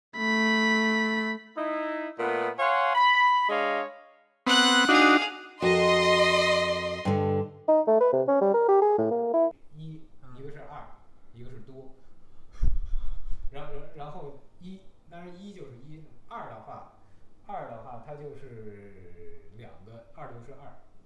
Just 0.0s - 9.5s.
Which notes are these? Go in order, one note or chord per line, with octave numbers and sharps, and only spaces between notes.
A3 B5
D#4 E4
A#2 A3 B3
C#5 F5 F#5 G#5 C6
B5
G#3 D4 C#5 D#5 F5
B3 C4 F#5 F#6
D4 D#4 F#4 G#4 F5
F2 F#4 A#4 D#5 C6
G2 D3
D#4
A3
B4
C3
C#4
G3
A#4
G4
G#4
A2
A#3
E4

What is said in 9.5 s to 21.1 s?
一，嗯一个是二，一个是多。然后然然后一，当然一就是一，二的话，二的话它就是两个，二就是二，